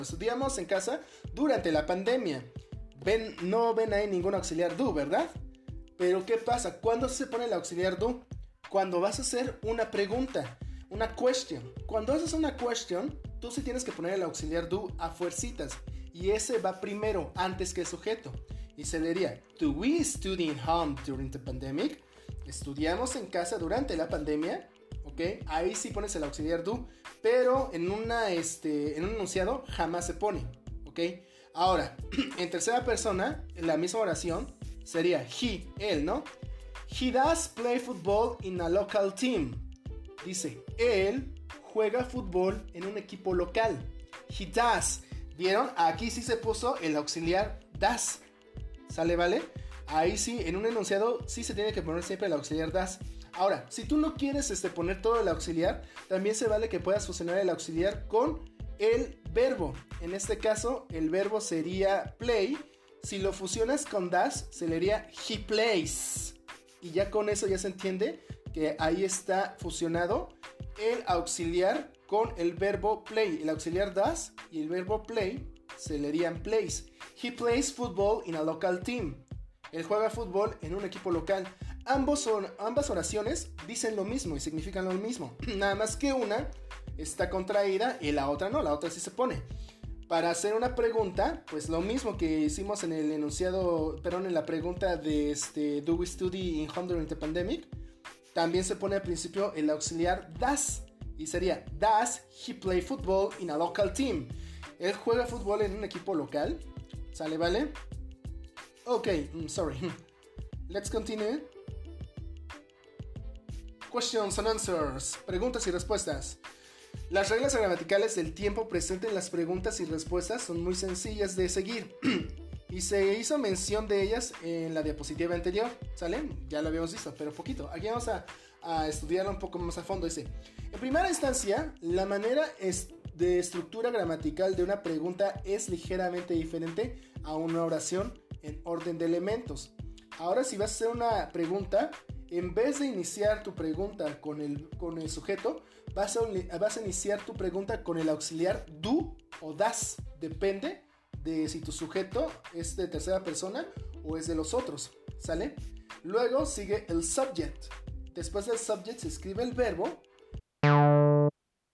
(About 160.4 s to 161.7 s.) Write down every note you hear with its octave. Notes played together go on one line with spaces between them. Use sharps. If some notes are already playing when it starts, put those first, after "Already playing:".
D3